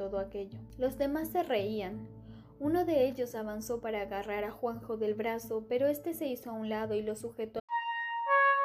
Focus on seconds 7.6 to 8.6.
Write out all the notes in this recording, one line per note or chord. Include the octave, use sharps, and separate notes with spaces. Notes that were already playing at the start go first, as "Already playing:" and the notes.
A#5
C#5